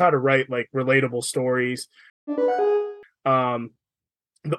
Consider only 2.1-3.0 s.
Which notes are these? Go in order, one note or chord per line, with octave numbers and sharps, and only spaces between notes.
D4
B4
F#5
G#4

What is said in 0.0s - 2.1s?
how to write like relatable stories